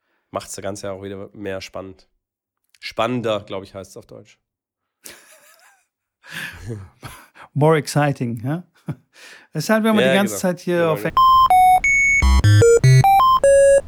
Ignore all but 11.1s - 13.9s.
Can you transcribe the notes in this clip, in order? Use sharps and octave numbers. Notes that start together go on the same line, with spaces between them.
C6
F#5
C#7
C2
G#2
A#4
C3
G5
C6
C#5